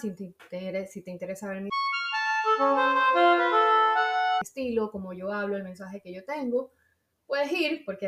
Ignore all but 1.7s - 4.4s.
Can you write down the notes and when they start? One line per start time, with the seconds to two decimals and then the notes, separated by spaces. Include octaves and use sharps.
1.71 C#6
1.93 F6
2.13 A5
2.46 A4
2.59 C#4
2.77 C5
2.95 C5
3.15 F4
3.38 B4
3.52 A4
3.95 F#5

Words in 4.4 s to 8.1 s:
estilo, cómo yo hablo, el mensaje que yo tengo, puedes ir, porque